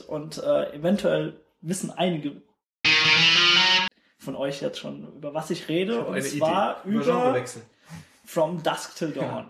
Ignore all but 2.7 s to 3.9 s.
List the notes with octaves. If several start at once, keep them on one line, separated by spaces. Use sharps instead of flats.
D#3
D#3
E3
F3
F#3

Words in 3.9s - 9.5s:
von euch jetzt schon, über was ich rede. Ich Und zwar Über über Genrewechsel. From Dusk Till Dawn.